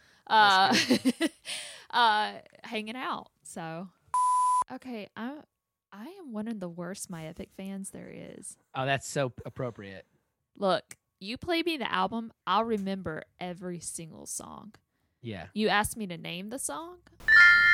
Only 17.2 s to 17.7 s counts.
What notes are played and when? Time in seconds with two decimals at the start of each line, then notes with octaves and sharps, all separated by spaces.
17.28 A6
17.32 A#6
17.36 F6
17.40 C7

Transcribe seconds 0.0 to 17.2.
uh, uh, hanging out. So, okay, I'm, I am one of the worst My Epic fans there is. oh that's so appropriate Look, you play me the album, I'll remember every single song. Yeah You asked me to name the song,